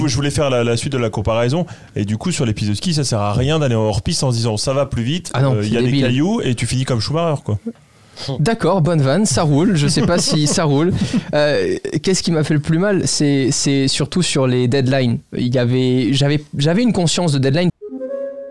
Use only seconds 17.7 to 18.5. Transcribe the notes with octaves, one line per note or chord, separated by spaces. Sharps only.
G#4
C4
C5
C#5